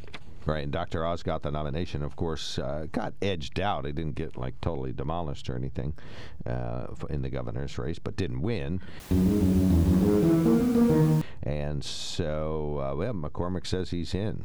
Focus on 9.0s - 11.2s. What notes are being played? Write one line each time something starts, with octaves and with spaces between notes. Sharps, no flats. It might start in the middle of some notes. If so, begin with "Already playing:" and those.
F#2
G#2
F#2
F#2
E2
F#2
G#2
E3
A#3
B3
A#3
D#3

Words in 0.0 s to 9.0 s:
Right, and Dr. Oz got the nomination. Of course, uh, got edged out. He didn't get like totally demolished or anything uh, in the governor's race, but didn't win.